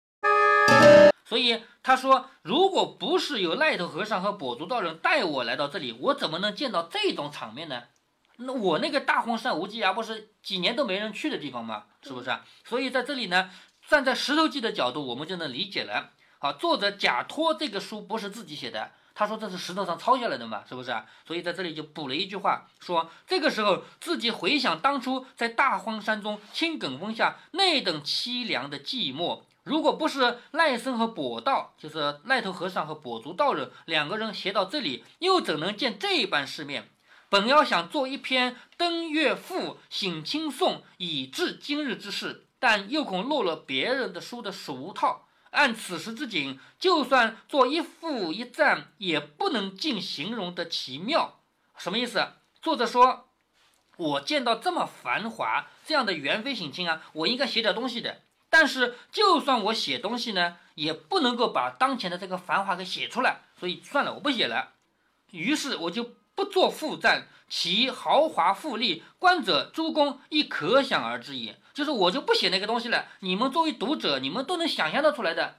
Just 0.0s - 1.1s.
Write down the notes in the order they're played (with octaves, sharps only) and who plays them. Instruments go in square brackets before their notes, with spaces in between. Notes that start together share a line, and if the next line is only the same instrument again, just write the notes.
[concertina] G#4 D5 G#5
[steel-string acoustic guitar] C#4 A4
G3 D#4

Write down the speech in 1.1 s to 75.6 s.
所以他说，如果不是有赖头和尚和跛足道人带我来到这里，我怎么能见到这种场面呢？那我那个大荒山无稽崖不是几年都没人去的地方吗？是不是啊？所以在这里呢，站在石头记的角度，我们就能理解了。好，作者假托这个书不是自己写的。他说这是石头上抄下来的嘛，是不是啊？所以在这里就补了一句话，说这个时候自己回想当初在大荒山中青埂峰下那等凄凉的寂寞，如果不是赖僧和跛道，就是赖头和尚和跛足道人两个人携到这里，又怎能见这般世面？本要想做一篇登岳赋，醒清颂，以治今日之事，但又恐落了别人的书的俗套。按此时之景，就算做一赋一赞，也不能尽形容的奇妙。什么意思？作者说，我见到这么繁华这样的元妃省亲啊，我应该写点东西的。但是，就算我写东西呢，也不能够把当前的这个繁华给写出来。所以算了，我不写了。于是我就不做负赞，其豪华富丽，观者诸公亦可想而知也。就是我就不写那个东西了，你们作为读者，你们都能想象得出来的。